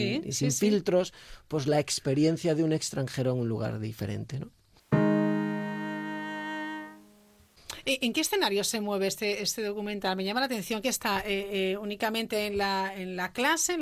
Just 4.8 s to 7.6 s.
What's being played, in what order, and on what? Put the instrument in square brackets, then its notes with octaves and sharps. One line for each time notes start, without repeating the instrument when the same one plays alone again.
[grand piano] D#3 [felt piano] G#3 [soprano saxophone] D#4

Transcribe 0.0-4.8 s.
Sí, y sí, sin sí. filtros pues la experiencia de un extranjero en un lugar diferente. ¿no?